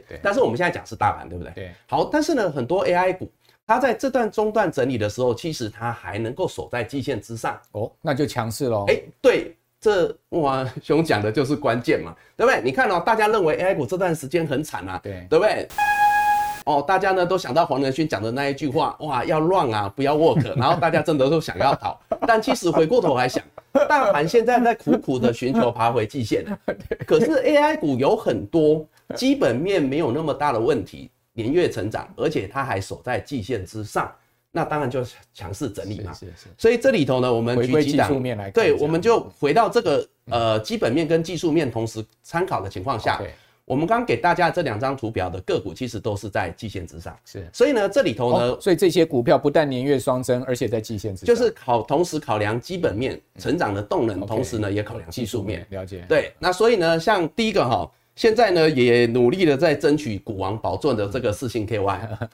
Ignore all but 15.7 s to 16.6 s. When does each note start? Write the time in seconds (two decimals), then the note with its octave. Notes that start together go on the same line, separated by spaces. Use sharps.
15.78 G#5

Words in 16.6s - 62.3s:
哦，大家呢都想到黄仁勋讲的那一句话，哇，要 run 啊，不要 work， 然后大家真的都想要逃，但其实回过头来想，大盘现在在苦苦的寻求爬回季线，可是 AI 股有很多基本面没有那么大的问题，年月成长，而且它还守在季线之上。那当然就是强势整理嘛，是是是。所以这里头呢，我们举几档，对，我们就回到这个呃基本面跟技术面同时参考的情况下，我们刚刚给大家这两张图表的个股，其实都是在季线之上。是，所以呢，这里头呢，所以这些股票不但年月双增，而且在季线之上，就是考同时考量基本面成长的动能，同时呢也考量技术面。了解。对，那所以呢，像第一个哈，现在呢也努力的在争取股王宝座的这个四星 KY，